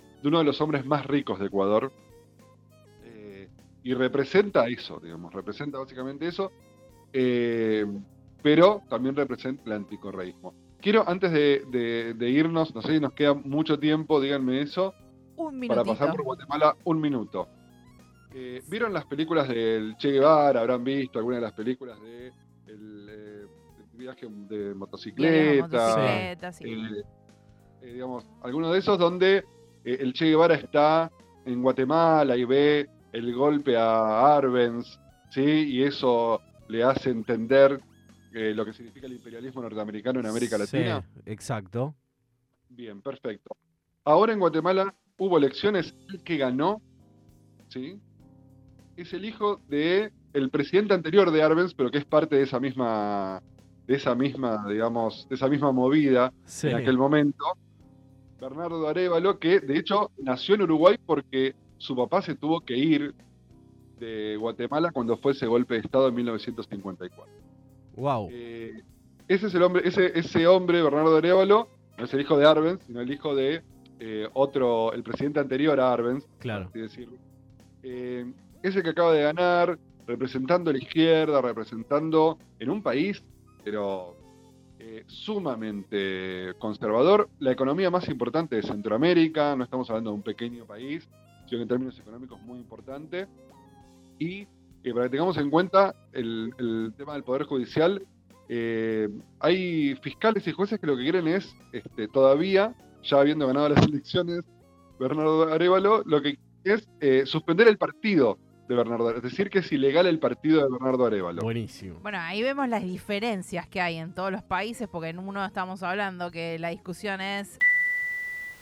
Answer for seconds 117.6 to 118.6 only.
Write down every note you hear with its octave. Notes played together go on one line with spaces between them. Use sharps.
B6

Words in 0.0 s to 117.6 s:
de uno de los hombres más ricos de Ecuador. Eh, y representa eso, digamos, representa básicamente eso. Eh, pero también representa el anticorreísmo. Quiero, antes de, de, irnos, no sé si nos queda mucho tiempo, díganme eso. Un Para pasar por Guatemala, un minuto. Eh, ¿Vieron las películas del Che Guevara? ¿Habrán visto algunas de las películas de el, eh, viaje de motocicleta? sí. Eh, digamos, algunos de esos donde el Che Guevara está en Guatemala y ve el golpe a Arbenz, ¿sí? Y eso le hace entender lo que significa el imperialismo norteamericano en América Latina. Sí, exacto. Bien, perfecto. Ahora en Guatemala hubo elecciones, el que ganó, ¿sí? Es el hijo de el presidente anterior de Arbenz, pero que es parte de esa misma, de esa misma, digamos, de esa misma movida en aquel momento. Bernardo Arevalo, que de hecho nació en Uruguay porque su papá se tuvo que ir de Guatemala cuando fue ese golpe de Estado en 1954. Wow. Eh, ese es el hombre, ese, ese hombre, Bernardo Arevalo, no es el hijo de Arbenz, sino el hijo de eh, otro, el presidente anterior a Arbenz, claro. así decirlo, eh, ese que acaba de ganar, representando a la izquierda, representando en un país, pero eh, sumamente conservador, la economía más importante de Centroamérica, no estamos hablando de un pequeño país, sino que en términos económicos muy importante. Y eh, para que tengamos en cuenta el, tema del Poder Judicial, eh, hay fiscales y jueces que lo que quieren es, este, todavía, ya habiendo ganado las elecciones, Bernardo Arevalo, lo que es suspender el partido de Bernardo Es decir, que es ilegal el partido de Bernardo Arevalo. Buenísimo. Bueno, ahí vemos las diferencias que hay en todos los países, porque en uno estamos hablando que la discusión es